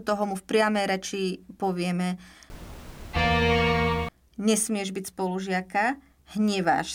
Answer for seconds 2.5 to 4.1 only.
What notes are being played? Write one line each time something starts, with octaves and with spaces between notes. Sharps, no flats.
E2 A#3 D5
C#6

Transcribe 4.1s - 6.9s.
nesmieš byť spolužiaka, hneváš